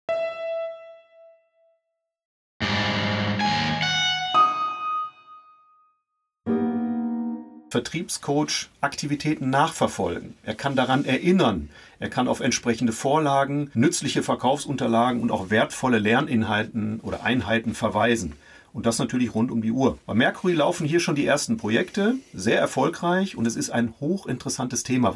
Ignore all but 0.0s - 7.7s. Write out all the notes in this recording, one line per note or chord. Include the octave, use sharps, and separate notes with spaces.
E5
G#2 G3
D#2 G#5
F#5
D#6
A#3 B3 D#4 G4 D#5